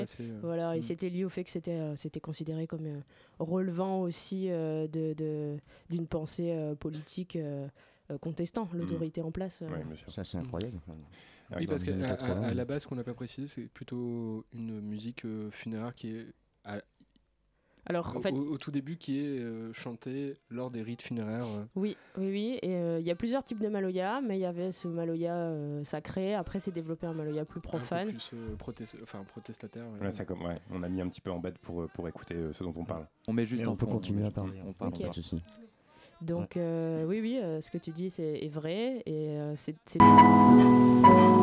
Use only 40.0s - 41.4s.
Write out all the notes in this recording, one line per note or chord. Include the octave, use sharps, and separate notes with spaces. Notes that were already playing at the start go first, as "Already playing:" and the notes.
Already playing: G#2 E3 B3 B5
B5
B2 G#3 B3
G#2 F#3 A#3 B5